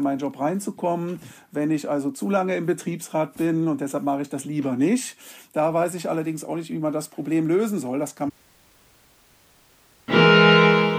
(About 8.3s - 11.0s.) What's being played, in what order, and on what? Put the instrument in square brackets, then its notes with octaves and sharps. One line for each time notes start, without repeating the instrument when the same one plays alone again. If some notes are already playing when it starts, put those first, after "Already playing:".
[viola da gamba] E3 G#3 A#4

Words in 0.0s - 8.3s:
in meinen Job reinzukommen. Wenn ich also zu lange im Betriebsrat bin und deshalb mache ich das lieber nicht. Da weiß ich allerdings auch nicht, wie man das Problem lösen soll. Das kann